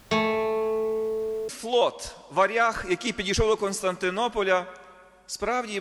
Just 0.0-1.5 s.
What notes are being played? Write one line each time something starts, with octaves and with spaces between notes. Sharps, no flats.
A3 G#5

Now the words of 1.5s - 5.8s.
флот варяг, який підійшов до Константинополя, справді